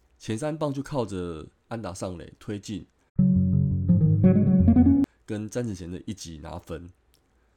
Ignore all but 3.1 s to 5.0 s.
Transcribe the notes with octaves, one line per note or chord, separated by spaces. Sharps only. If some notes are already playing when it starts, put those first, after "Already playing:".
C#3 F#3
F#2
C#3
F#2
G#2 F3
G#2 D#3
C#3 F#3
G#3
C#3
F#3
F2
A#3
F2 B3
C#4